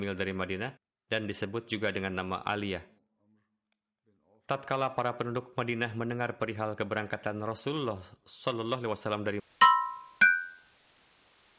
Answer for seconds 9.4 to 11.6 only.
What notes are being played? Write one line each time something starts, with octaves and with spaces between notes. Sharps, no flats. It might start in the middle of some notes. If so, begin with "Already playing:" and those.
B5 C6 E6 A#6 F#7
F#6 G6 D7